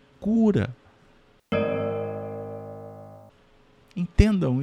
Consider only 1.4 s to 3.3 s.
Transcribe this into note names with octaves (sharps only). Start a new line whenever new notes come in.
G#1 A#4 D5 D#5 E6 D7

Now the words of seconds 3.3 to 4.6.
Entendam